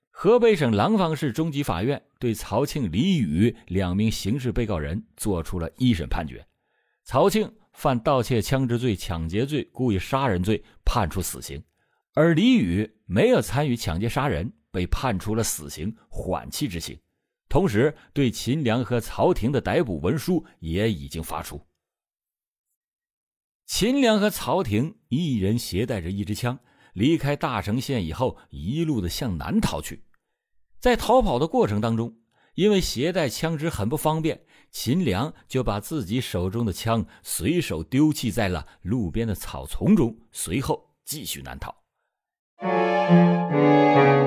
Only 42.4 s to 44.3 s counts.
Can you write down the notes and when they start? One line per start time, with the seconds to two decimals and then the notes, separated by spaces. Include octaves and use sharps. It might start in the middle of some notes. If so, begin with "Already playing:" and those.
42.63 F#3 F4 A4 D5 G#5
43.07 F3
43.51 D3 B3 D4 G#4 C#5
43.95 C#3